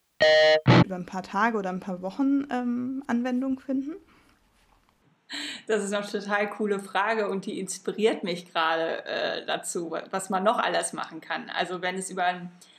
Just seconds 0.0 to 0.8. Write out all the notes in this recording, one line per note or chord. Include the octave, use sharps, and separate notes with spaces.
A#4 D#5
B2 E3 F3 D4